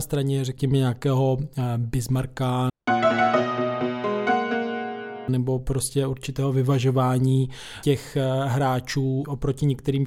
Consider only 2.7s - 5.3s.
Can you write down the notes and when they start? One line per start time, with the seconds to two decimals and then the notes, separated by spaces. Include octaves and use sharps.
2.87 A#2 F#5
3.02 E5
3.10 A#2
3.18 F#5
3.34 B2 D#5
3.58 B2
3.81 B2
4.04 G#3
4.27 A#3 F#5
4.51 A#3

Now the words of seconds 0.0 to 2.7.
straně, řekněme, nějakého eh, Bismarcka